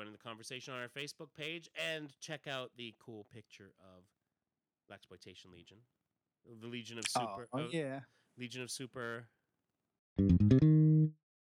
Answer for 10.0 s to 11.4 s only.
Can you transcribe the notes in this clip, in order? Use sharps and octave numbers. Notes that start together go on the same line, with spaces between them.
G2
F2
G#2
C3
D#3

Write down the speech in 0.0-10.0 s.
in the conversation on our Facebook page and check out the cool picture of Blaxploitation Legion. The Legion of Oh, Super. oh, uh, yeah, Legion of Super